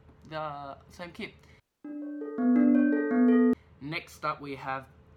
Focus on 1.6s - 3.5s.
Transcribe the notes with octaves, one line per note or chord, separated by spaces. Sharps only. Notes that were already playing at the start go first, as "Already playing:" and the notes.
D4
C#5
A4
B3
D4
C#5
A4
B3
A4